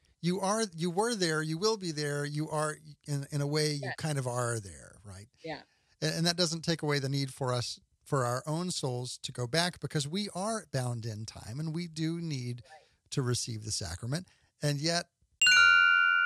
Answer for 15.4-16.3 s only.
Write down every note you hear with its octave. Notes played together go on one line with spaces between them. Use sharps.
F7
F#6
D7
F6